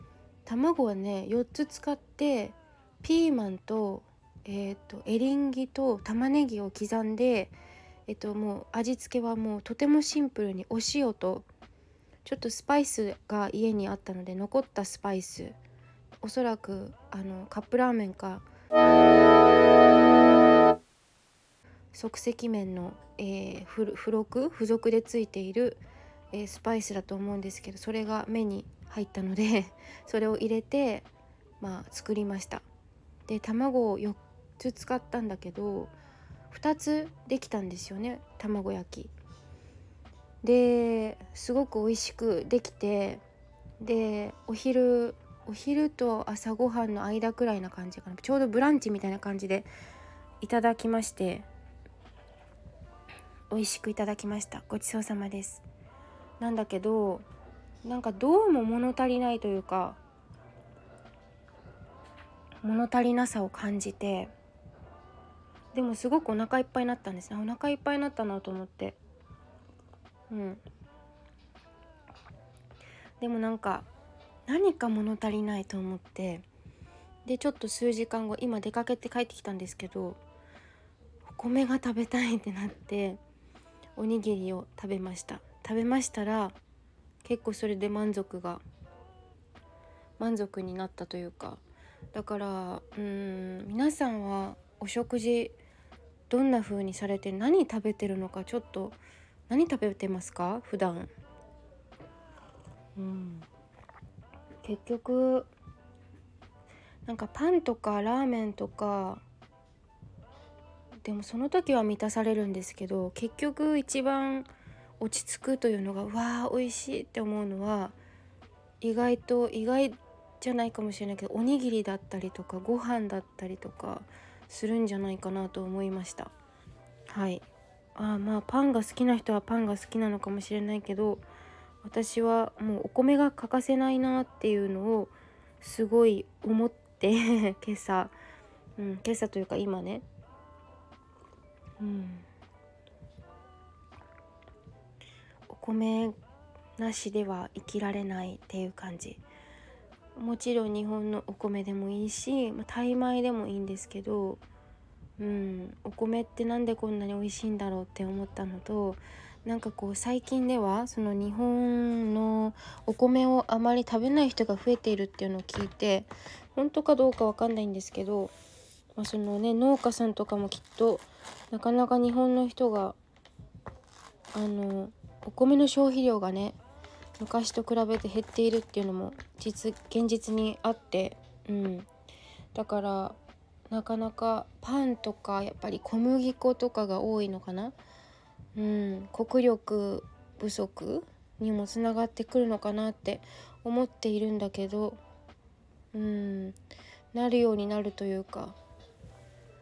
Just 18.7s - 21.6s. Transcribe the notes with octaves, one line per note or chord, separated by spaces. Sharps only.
E2 B3 E4 A4 D#5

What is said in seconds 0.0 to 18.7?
卵はね4つ使って ピーマンと,、えーと、エリンギと玉ねぎを刻んで、えっと、もう味付けはもうとてもシンプルにお塩とちょっとスパイスが家にあったので残ったスパイス。おそらくあのカップラーメンか